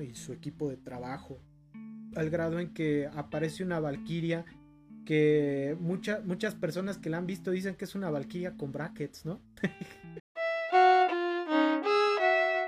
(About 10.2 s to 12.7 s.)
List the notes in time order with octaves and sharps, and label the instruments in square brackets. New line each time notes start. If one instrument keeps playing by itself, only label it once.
[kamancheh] E5
F#4 F5
F4
C#4 D#4
G#4 E6
F#4 E5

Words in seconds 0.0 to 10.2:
Y su equipo de trabajo. Al grado en que aparece una Valkyria que muchas personas que la han visto dicen que es una Valkyria con brackets, ¿no?